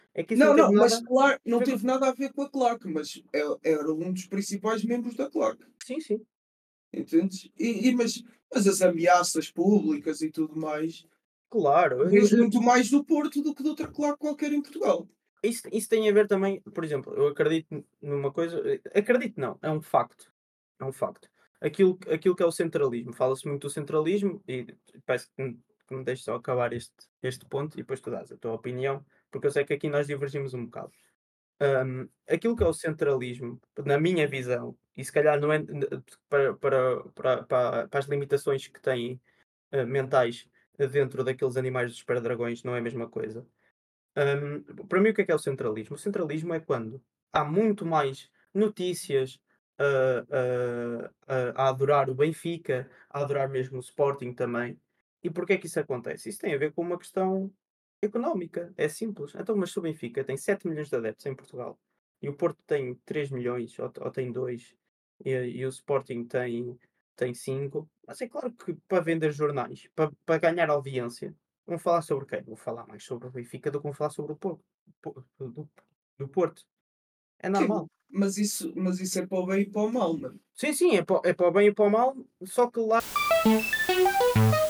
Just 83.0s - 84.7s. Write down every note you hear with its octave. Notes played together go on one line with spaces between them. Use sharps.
D6
E5
A3
E7
A6
F#4
G5
B4
A2
D#5